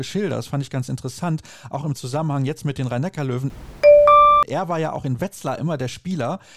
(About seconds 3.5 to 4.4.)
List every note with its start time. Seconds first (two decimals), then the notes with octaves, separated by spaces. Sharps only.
3.83 D5
4.07 D6